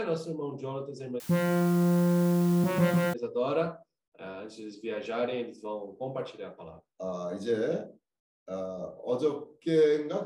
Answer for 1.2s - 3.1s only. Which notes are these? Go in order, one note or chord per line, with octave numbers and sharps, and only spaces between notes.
F3
F#3
F3
F3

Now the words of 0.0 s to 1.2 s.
nosso irmão Jonathan e a irmã